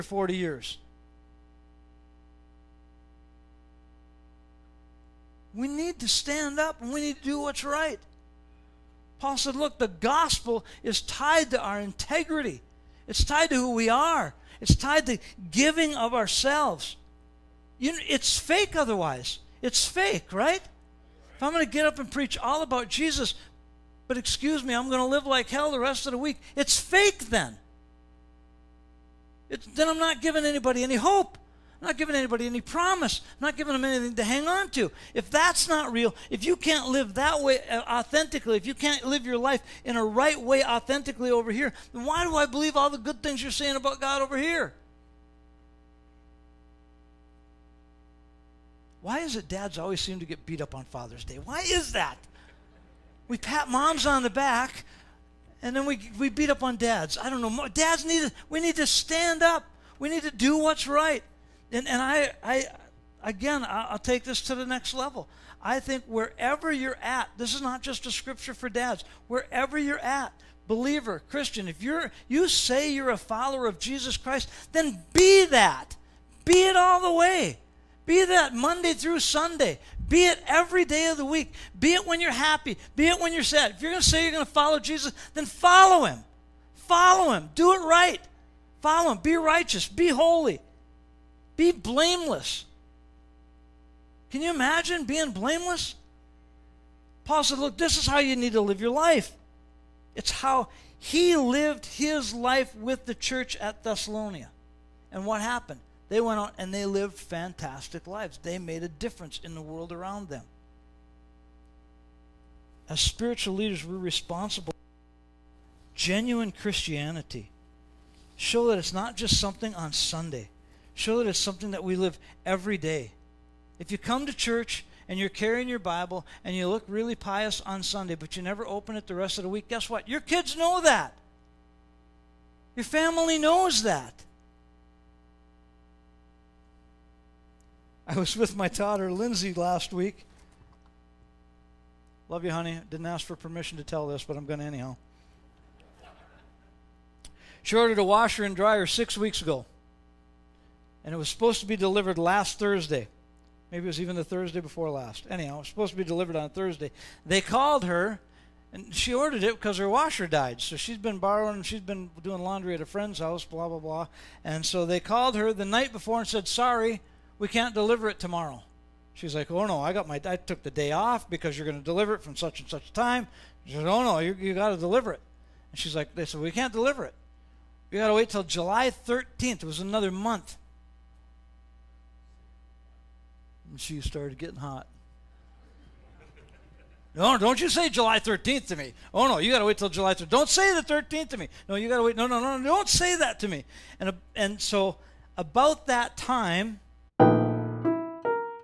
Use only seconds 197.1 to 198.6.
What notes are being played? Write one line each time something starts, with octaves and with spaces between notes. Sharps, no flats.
A#1 D#3 F3 A3 B4 G5
E4
A#4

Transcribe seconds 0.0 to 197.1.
or 40 years. We need to stand up and we need to do what's right. Paul said, Look, the gospel is tied to our integrity, it's tied to who we are, it's tied to giving of ourselves. You it's fake otherwise. It's fake, right? If I'm going to get up and preach all about Jesus, but excuse me, I'm going to live like hell the rest of the week, it's fake then. It's, then I'm not giving anybody any hope. Not giving anybody any promise. Not giving them anything to hang on to. If that's not real, if you can't live that way uh, authentically, if you can't live your life in a right way authentically over here, then why do I believe all the good things you're saying about God over here? Why is it dads always seem to get beat up on Father's Day? Why is that? We pat moms on the back and then we, we beat up on dads. I don't know. Dads need to, we need to stand up. We need to do what's right. And, and I, I, again, I'll take this to the next level. I think wherever you're at, this is not just a scripture for dads. Wherever you're at, believer, Christian, if you're you say you're a follower of Jesus Christ, then be that. Be it all the way. Be that Monday through Sunday. Be it every day of the week. Be it when you're happy. Be it when you're sad. If you're going to say you're going to follow Jesus, then follow him. Follow him. Do it right. Follow him. Be righteous. Be holy. Be blameless. Can you imagine being blameless? Paul said, Look, this is how you need to live your life. It's how he lived his life with the church at Thessalonica. And what happened? They went out and they lived fantastic lives. They made a difference in the world around them. As spiritual leaders, we're responsible. Genuine Christianity. Show that it's not just something on Sunday. Show that it's something that we live every day. If you come to church and you're carrying your Bible and you look really pious on Sunday, but you never open it the rest of the week, guess what? Your kids know that. Your family knows that. I was with my daughter Lindsay last week. Love you, honey. Didn't ask for permission to tell this, but I'm going to anyhow. She ordered a washer and dryer six weeks ago. And it was supposed to be delivered last Thursday. Maybe it was even the Thursday before last. Anyhow, it was supposed to be delivered on Thursday. They called her, and she ordered it because her washer died. So she's been borrowing, she's been doing laundry at a friend's house, blah, blah, blah. And so they called her the night before and said, Sorry, we can't deliver it tomorrow. She's like, Oh no, I got my, I took the day off because you're going to deliver it from such and such time. She said, Oh no, you, you got to deliver it. And she's like, They said, We can't deliver it. We got to wait till July 13th. It was another month. And she started getting hot. No, don't you say July 13th to me. Oh, no, you got to wait till July 13th. Don't say the 13th to me. No, you got to wait. No, no, no, don't say that to me. And, and so about that time,